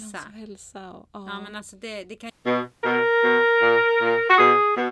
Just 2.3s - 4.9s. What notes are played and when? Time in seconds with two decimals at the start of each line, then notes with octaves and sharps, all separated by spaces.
2.46 B2
2.84 B2 A#4
3.23 B2
3.61 A#2
4.01 A#2
4.30 F#4
4.38 B2 G#4
4.77 B2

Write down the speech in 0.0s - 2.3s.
Balans och hälsa. Och, ja. Ja men alltså det, det kan